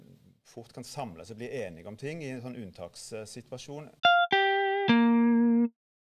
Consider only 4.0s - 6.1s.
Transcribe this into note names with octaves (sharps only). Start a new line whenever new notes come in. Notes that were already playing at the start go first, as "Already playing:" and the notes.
F5
G4
A#3